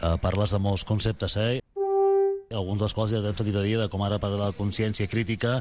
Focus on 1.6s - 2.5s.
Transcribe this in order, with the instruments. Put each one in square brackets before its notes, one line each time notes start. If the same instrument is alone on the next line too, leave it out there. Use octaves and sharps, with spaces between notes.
[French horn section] G4